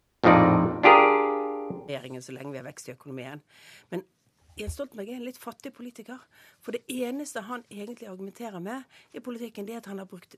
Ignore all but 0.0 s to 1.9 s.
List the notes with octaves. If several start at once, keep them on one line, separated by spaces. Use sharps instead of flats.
A#1 F2 A2 F3 D#4 D5
D4 F4 G4 G#4 A#4